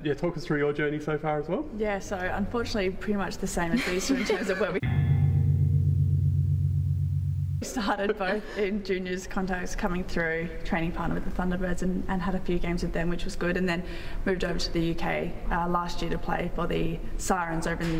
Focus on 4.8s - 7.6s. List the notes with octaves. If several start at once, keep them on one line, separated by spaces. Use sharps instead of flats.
F#1 D2 B2